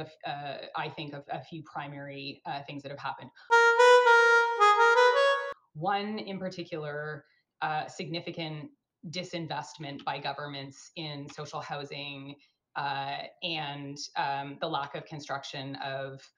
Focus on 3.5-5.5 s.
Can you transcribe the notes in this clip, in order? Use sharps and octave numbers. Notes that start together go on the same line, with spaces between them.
A#4
B4
A#4
G#4
A#4
B4
C#5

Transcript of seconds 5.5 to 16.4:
One in particular significant disinvestment by governments in social housing uh, and um, the lack of construction of